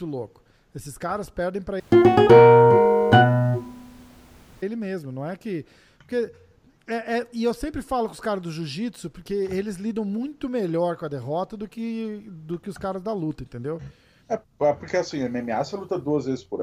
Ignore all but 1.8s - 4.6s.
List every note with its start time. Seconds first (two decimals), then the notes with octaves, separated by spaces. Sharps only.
1.92 F4
2.05 F#4
2.17 G#4
2.29 B2 F#4 A#4
2.70 G#3
3.12 B2 F#5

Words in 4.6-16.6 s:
ele mesmo, não é que. Porque. É, é, e eu sempre falo com os caras do jiu-jitsu, porque eles lidam muito melhor com a derrota do que, do que os caras da luta, entendeu? É, é, porque assim, MMA você luta duas vezes por